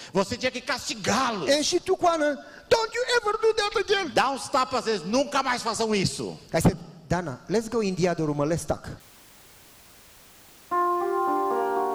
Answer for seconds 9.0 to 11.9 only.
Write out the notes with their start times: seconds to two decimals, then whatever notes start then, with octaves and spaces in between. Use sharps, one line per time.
10.71 F4
11.01 G4
11.27 D4
11.50 A#3
11.76 F#4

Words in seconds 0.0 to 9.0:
Você tinha que castigá-los. And she took one. And, Don't you ever do that again? Dá uns tapas, eles nunca mais façam isso. I said, Dana, let's go in the other room let's talk.